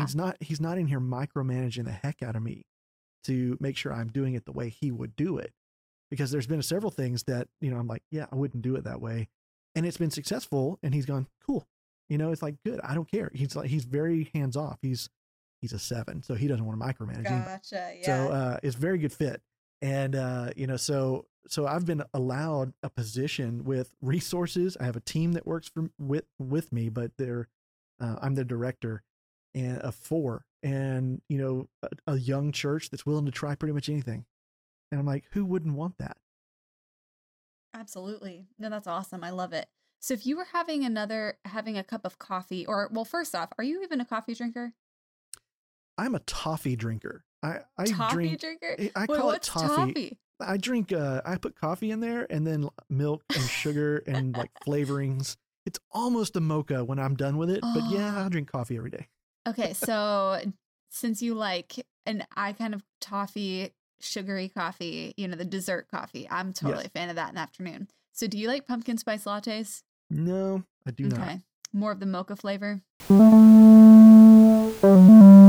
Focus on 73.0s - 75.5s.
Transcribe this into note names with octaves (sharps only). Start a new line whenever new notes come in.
G3
A3
A3
G3
F#3
A3
G3